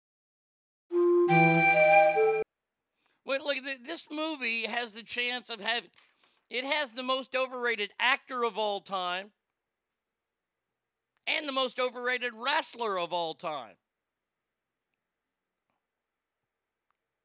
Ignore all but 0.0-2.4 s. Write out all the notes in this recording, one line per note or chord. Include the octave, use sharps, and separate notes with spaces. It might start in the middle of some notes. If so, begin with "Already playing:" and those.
F4
E3 G5
D#5
A4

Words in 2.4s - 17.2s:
Wait, look, this movie has the chance of having. It has the most overrated actor of all time, and the most overrated wrestler of all time.